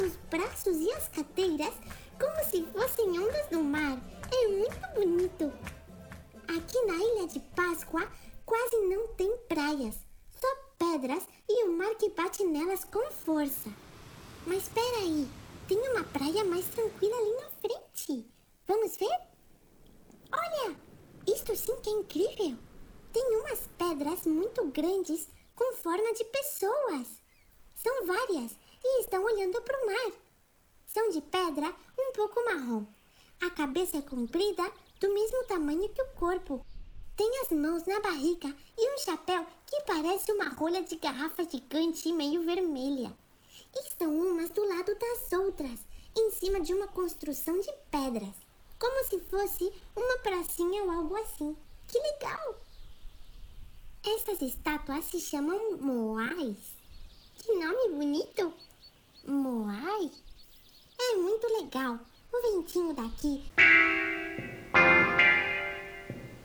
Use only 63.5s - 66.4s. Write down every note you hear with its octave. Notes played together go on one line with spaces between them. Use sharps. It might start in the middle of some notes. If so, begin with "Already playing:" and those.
E4 F#4 G4 F5
F2 E3 F3 G3 F4
G4 D5 F5 G#5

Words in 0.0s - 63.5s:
os braços e as cadeiras como se fossem ondas do mar. É muito bonito. Aqui na Ilha de Páscoa quase não tem praias, só pedras e o mar que bate nelas com força. Mas espera aí, tem uma praia mais tranquila ali na frente. Vamos ver? Olha, isto sim que é incrível. Tem umas pedras muito grandes com forma de pessoas. São várias e estão olhando para o mar. São de pedra um pouco marrom. A cabeça é comprida, do mesmo tamanho que o corpo. Tem as mãos na barriga e um chapéu que parece uma rolha de garrafa gigante meio vermelha. Estão umas do lado das outras, em cima de uma construção de pedras, como se fosse uma pracinha ou algo assim. Que legal! Estas estátuas se chamam moais. Que nome bonito! Moai? É muito legal. O ventinho daqui